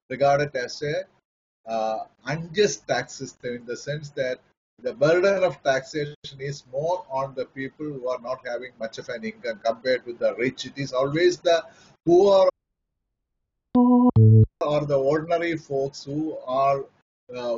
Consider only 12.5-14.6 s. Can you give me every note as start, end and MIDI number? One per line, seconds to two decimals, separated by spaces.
13.75 14.09 59
14.16 14.43 45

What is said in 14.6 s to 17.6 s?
or the ordinary folks who are uh,